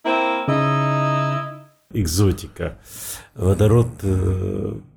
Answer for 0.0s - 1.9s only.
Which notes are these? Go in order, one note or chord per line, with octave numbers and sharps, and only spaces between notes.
A#3 C4 E4
C#3 D#4 E4 D#5